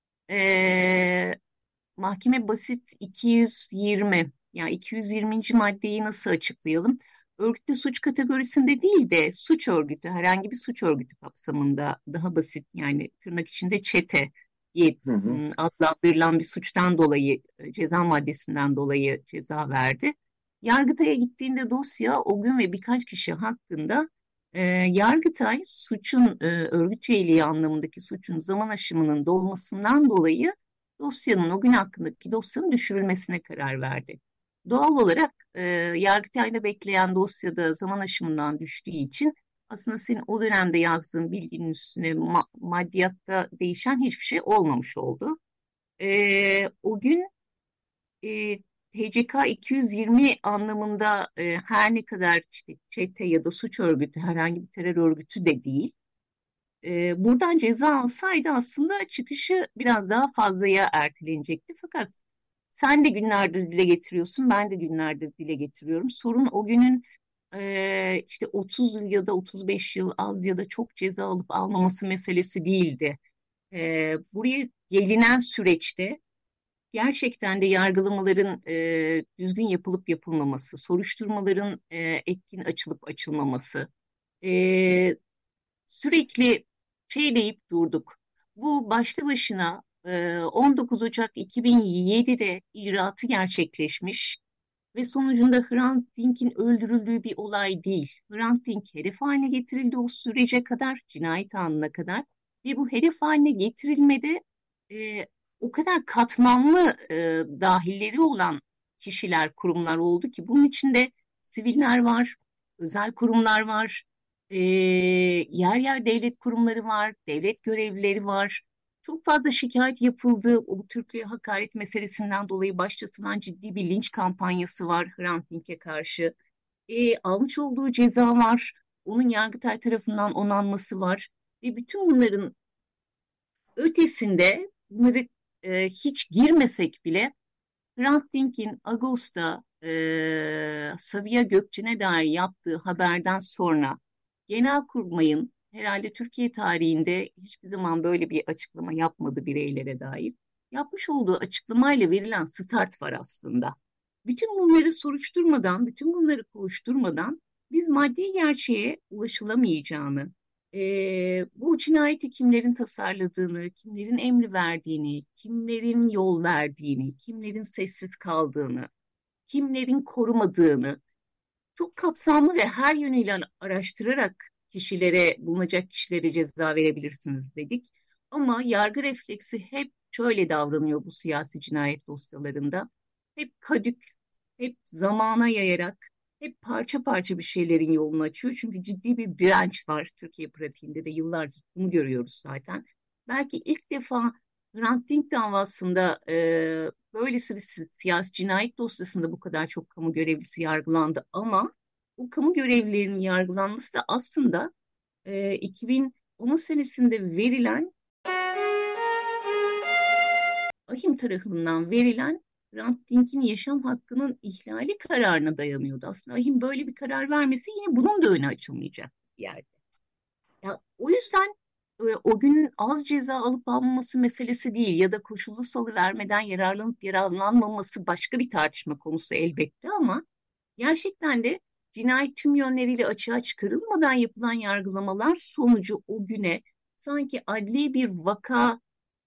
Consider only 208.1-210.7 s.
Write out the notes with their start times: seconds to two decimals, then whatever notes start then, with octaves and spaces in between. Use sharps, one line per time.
208.25 F#4
208.57 G#4
208.97 A#4
209.44 G#4
209.85 F5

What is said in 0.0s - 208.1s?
e, mahkeme basit 220 yani 220. maddeyi nasıl açıklayalım? Örgütlü suç kategorisinde değil de suç örgütü, herhangi bir suç örgütü kapsamında daha basit yani tırnak içinde çete diye hı hı. Adlandırılan bir suçtan dolayı ceza maddesinden dolayı ceza verdi. Yargıtay'a gittiğinde dosya o gün ve birkaç kişi hakkında e, Yargıtay suçun e, örgüt üyeliği anlamındaki suçun zaman aşımının dolmasından dolayı dosyanın o gün hakkındaki dosyanın düşürülmesine karar verdi. Doğal olarak e, Yargıtay'da bekleyen dosyada zaman aşımından düştüğü için aslında senin o dönemde yazdığın bilginin üstüne ma maddiyatta değişen hiçbir şey olmamış oldu. E, o gün e, TCK 220 anlamında e, her ne kadar işte çete ya da suç örgütü herhangi bir terör örgütü de değil. e, buradan ceza alsaydı aslında çıkışı biraz daha fazlaya ertelenecekti. Fakat sen de günlerdir dile getiriyorsun, ben de günlerdir dile getiriyorum. Sorun o günün e, işte 30 yıl ya da 35 yıl az ya da çok ceza alıp almaması meselesi değildi. E, buraya gelinen süreçte gerçekten de yargılamaların e, düzgün yapılıp yapılmaması, soruşturmaların e, etkin açılıp açılmaması, e, sürekli şey deyip durduk. Bu başlı başına 19 Ocak 2007'de icraatı gerçekleşmiş ve sonucunda Hrant Dink'in öldürüldüğü bir olay değil. Hrant Dink hedef haline getirildi o sürece kadar, cinayet anına kadar ve bu hedef haline getirilmede e, o kadar katmanlı e, dahilleri olan kişiler, kurumlar oldu ki bunun içinde siviller var, özel kurumlar var, e, yer yer devlet kurumları var, devlet görevlileri var. Çok fazla şikayet yapıldı. O Türkiye hakaret meselesinden dolayı başlatılan ciddi bir linç kampanyası var Hrant Dink'e karşı. E, almış olduğu ceza var. Onun Yargıtay tarafından onanması var. Ve bütün bunların ötesinde bunları e, hiç girmesek bile Hrant Dink'in Ağustos'ta e, Sabiha Gökçen'e dair yaptığı haberden sonra Genelkurmay'ın herhalde Türkiye tarihinde hiçbir zaman böyle bir açıklama yapmadı bireylere dair. Yapmış olduğu açıklamayla verilen start var aslında. Bütün bunları soruşturmadan, bütün bunları kovuşturmadan biz maddi gerçeğe ulaşılamayacağını, e, bu cinayeti kimlerin tasarladığını, kimlerin emri verdiğini, kimlerin yol verdiğini, kimlerin sessiz kaldığını, kimlerin korumadığını çok kapsamlı ve her yönüyle araştırarak kişilere, bulunacak kişilere ceza verebilirsiniz dedik. Ama yargı refleksi hep şöyle davranıyor bu siyasi cinayet dosyalarında. Hep kadük, hep zamana yayarak, hep parça parça bir şeylerin yolunu açıyor. Çünkü ciddi bir direnç var Türkiye pratiğinde de yıllardır bunu görüyoruz zaten. Belki ilk defa Hrant Dink davasında e, böylesi bir siyasi cinayet dosyasında bu kadar çok kamu görevlisi yargılandı ama bu kamu görevlilerinin yargılanması da aslında e, 2010 senesinde verilen